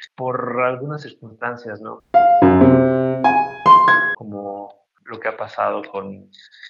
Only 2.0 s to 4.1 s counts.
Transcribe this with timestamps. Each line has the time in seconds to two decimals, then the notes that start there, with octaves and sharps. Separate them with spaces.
2.14 F5
2.42 F#2
2.61 C3
3.24 G#5
3.66 C6
3.88 G#6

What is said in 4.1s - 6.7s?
Como lo que ha pasado con